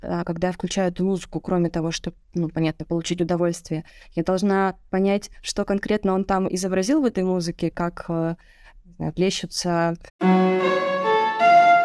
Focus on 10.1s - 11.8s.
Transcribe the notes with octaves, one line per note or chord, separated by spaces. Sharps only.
F#3
C#5
A4
F5